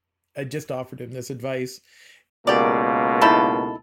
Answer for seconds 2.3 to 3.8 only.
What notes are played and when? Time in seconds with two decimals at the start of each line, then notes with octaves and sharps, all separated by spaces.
2.47 C#2 B2 A#3 G4 D5
3.21 D#4 E4 A4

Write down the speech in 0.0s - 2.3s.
i just offered him this advice.